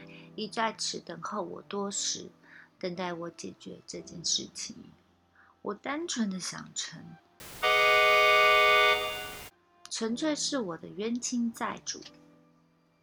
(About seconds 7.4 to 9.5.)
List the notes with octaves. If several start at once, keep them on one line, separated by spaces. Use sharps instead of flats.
G#4 B4 D#5 F#5 A#5 D6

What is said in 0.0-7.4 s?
：“已在此等候我多时，等待我解决这件事情。我单纯的想成，